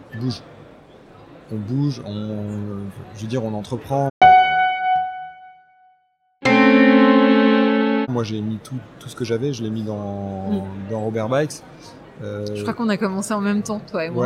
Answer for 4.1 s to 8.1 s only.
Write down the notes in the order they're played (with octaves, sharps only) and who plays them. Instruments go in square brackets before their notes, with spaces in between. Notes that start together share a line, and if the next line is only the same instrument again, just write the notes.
[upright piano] F#5
[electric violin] A3 C#4 [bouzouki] C4